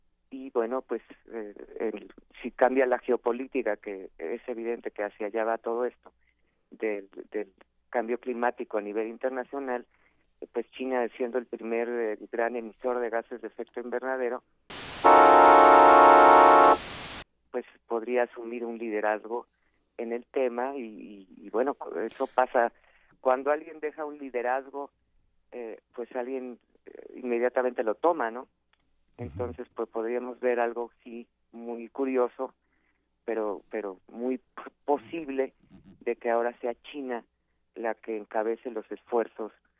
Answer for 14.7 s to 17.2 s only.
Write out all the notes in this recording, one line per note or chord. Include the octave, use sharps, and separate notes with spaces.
C#4 D#4 F4 F#4 A4 A#4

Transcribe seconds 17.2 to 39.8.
pues podría asumir un liderazgo en el tema y, bueno, eso pasa cuando alguien deja un liderazgo, eh, pues alguien eh, inmediatamente lo toma, ¿no? Entonces, pues podríamos ver algo sí muy curioso pero pero muy posible de que ahora sea China la que encabece los esfuerzos